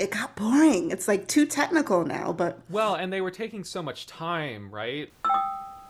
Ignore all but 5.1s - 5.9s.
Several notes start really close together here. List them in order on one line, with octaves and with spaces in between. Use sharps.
E6 G5 D#6